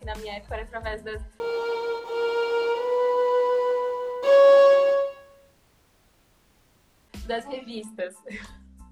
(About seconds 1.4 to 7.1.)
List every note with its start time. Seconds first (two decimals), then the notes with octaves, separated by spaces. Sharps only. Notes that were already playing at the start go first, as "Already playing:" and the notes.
Already playing: A#4
2.07 A#4
2.79 B4
4.24 C#5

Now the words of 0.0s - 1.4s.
Que na minha época era através das,